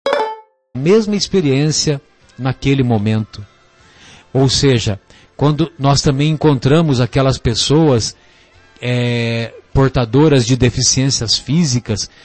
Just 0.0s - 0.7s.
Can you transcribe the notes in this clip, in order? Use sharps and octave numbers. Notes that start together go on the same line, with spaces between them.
C#5
D5
A4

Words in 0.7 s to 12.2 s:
mesma experiência naquele momento. Ou seja, quando nós também encontramos aquelas pessoas é, portadoras de deficiências físicas,